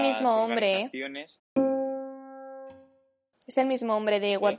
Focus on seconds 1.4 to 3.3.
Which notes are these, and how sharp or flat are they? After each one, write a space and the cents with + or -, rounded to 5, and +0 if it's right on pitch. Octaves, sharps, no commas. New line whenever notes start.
C4 +35